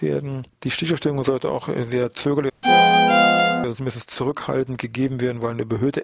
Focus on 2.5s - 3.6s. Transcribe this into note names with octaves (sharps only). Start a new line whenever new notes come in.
F3 G#3 B3 G5
F5